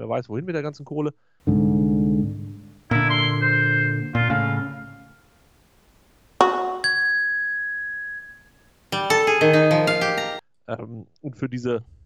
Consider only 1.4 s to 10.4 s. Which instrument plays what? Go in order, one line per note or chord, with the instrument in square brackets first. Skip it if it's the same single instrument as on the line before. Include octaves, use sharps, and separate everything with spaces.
[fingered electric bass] C2 G#2 D3
[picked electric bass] A#2 D3 [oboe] E4
[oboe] C6
C5
[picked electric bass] A#2 [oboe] F4
[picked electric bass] A2 C#3 [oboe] F5
[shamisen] F#4
[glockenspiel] G#6
[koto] G3
A4
G#4
D#3
D#4
F3
F5
G4
A#5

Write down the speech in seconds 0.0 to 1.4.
mehr weiß, wohin mit der ganzen Kohle.